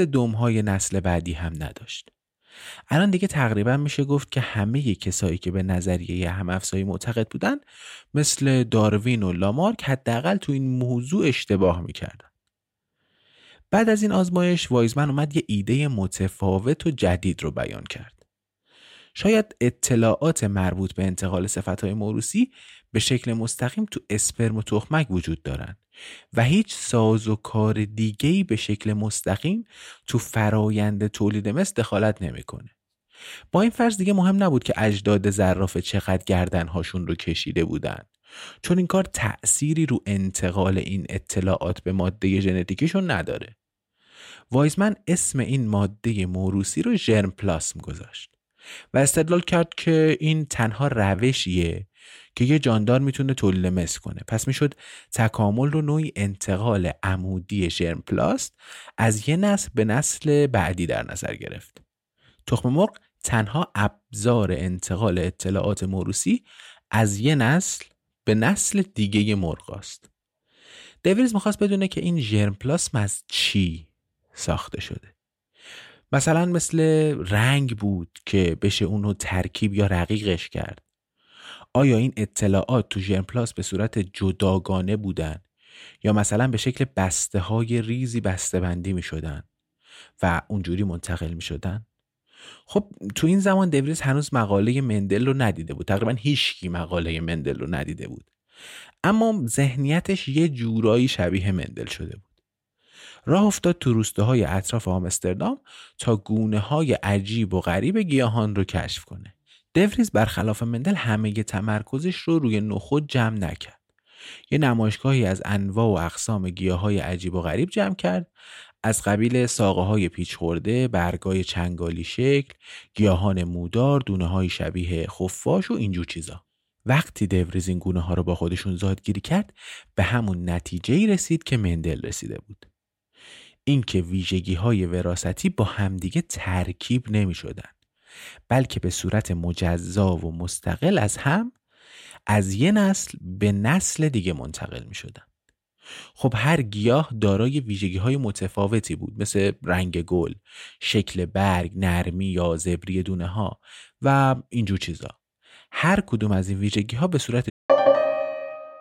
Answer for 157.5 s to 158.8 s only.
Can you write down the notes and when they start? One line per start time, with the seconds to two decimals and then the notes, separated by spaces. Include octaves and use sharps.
157.70 D5
157.78 G5
157.86 D5
157.95 D#5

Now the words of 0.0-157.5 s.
دمهای نسل بعدی هم نداشت. الان دیگه تقریبا میشه گفت که همه کسایی که به نظریه هم افزایی معتقد بودن مثل داروین و لامارک حداقل تو این موضوع اشتباه می‌کردن. بعد از این آزمایش وایزمن اومد یه ایده متفاوت و جدید رو بیان کرد. شاید اطلاعات مربوط به انتقال صفتهای موروسی به شکل مستقیم تو اسپرم و تخمک وجود دارند و هیچ ساز و کار دیگهی به شکل مستقیم تو فرایند تولید مثل دخالت نمی‌کنه. با این فرض دیگه مهم نبود که اجداد زرافه چقدر گردنهاشون رو کشیده بودن چون این کار تأثیری رو انتقال این اطلاعات به ماده ژنتیکیشون نداره. وایزمن اسم این ماده موروسی رو ژرم پلاسم گذاشت. و استدلال کرد که این تنها روشیه که یه جاندار می‌تونه تولید مثل کنه. پس می‌شد تکامل رو نوعی انتقال عمودی ژرم پلاست از یه نسل به نسل بعدی در نظر گرفت. تخم مرغ تنها ابزار انتقال اطلاعات موروسی از یه نسل به نسل دیگه مرغ است. دویلز می‌خواست بدونه که این ژرم پلاسم از چی ساخته شده. مثلا مثل رنگ بود که بشه اونو ترکیب یا رقیقش کرد. آیا این اطلاعات تو ژرم پلاس به صورت جداگانه بودن؟ یا مثلا به شکل بسته های ریزی بسته بندی می شدن و اونجوری منتقل می شدن خب تو این زمان دوریس هنوز مقاله مندل رو ندیده بود. تقریبا هیچکی مقاله مندل رو ندیده بود. اما ذهنیتش یه جورایی شبیه مندل شده بود. راه افتاد تو روستاهای اطراف آمستردام تا گونه های عجیب و غریب گیاهان رو کشف کنه دوریز برخلاف مندل همه تمرکزش رو روی نخود جمع نکرد یه نمایشگاهی از انواع و اقسام گیاه های عجیب و غریب جمع کرد از قبیل ساقه های پیچ خورده، برگای چنگالی شکل، گیاهان مودار، دونه های شبیه خفاش و اینجور چیزا. وقتی دوریز این گونه ها رو با خودشون زادگیری کرد به همون نتیجه رسید که مندل رسیده بود. اینکه ویژگی های وراثتی با همدیگه ترکیب نمی شدن بلکه به صورت مجزا و مستقل از هم از یه نسل به نسل دیگه منتقل می شدن. خب هر گیاه دارای ویژگی های متفاوتی بود مثل رنگ گل، شکل برگ، نرمی یا زبری دونه ها و اینجور چیزا. هر کدوم از این ویژگی ها به صورت